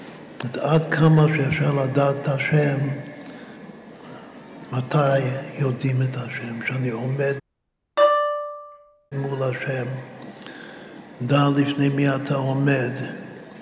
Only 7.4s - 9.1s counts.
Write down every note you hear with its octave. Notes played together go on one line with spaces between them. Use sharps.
D5